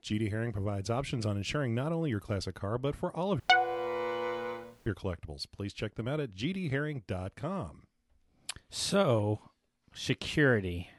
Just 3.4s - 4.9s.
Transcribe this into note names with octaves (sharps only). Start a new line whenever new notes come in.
A#2 B4 F#5